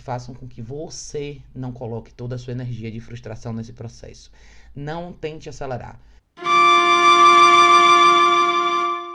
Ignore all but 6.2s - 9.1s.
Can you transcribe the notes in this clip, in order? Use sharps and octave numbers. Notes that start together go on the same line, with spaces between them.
F4 D6